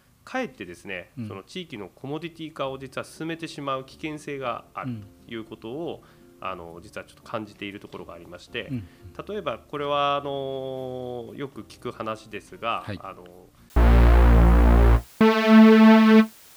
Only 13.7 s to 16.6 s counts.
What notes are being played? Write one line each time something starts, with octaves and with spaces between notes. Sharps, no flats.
A#1
A3